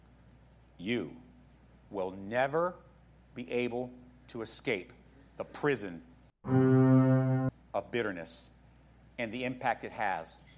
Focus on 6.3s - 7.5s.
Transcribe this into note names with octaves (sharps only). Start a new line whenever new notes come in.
C3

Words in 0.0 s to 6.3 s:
you, will never be able to escape the prison